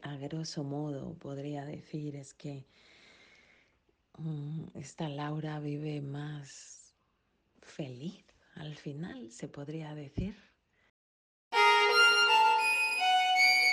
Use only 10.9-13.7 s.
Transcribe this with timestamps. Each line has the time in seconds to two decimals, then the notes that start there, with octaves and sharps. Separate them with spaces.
11.53 G#4 A#4
11.91 F6
12.27 A#4 A5
12.60 D#7
12.99 F#5
13.36 C#7 D7